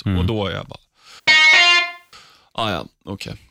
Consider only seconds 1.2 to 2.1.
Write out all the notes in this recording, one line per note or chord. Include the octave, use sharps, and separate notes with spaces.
D#4
F4